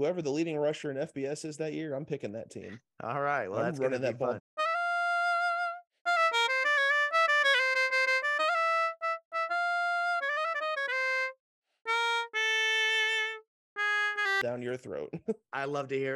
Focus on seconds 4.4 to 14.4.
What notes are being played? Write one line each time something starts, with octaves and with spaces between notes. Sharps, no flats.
D#5
E5
F5
F5
E5
A#4
C5
D5
C#5
D5
E5
D5
C#5
B4
C5
C5
C5
C5
D5
D#5
F5
E5
E5
E5
F5
C#5
D5
D#5
E5
D5
D#5
C#5
B4
C5
A#4
A4
G#4
G#4
G4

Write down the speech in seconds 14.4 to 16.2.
down your throat. I love to hear.